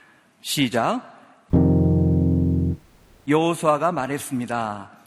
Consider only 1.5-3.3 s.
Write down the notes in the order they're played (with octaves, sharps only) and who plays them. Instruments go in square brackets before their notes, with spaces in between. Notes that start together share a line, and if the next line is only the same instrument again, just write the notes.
[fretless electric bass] F2 C3 D#3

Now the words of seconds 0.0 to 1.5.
시작.